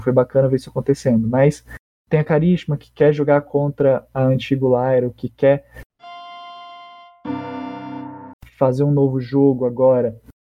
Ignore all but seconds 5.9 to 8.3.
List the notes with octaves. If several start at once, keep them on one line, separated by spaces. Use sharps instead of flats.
F5 C6
G2 C3 D4 F5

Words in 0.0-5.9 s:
Foi bacana ver isso acontecendo. Mas tem a Carisma que quer jogar contra a antigo Lyro, que quer